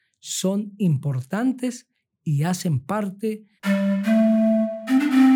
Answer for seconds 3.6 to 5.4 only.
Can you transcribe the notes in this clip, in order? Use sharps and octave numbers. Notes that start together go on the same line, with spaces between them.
G3
A3
C4
D4
C4